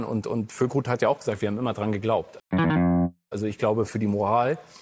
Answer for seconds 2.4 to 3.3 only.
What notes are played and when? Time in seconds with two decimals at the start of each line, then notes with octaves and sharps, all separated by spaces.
2.53 F#2
2.58 E3
2.64 E2
2.70 D#3
2.76 F2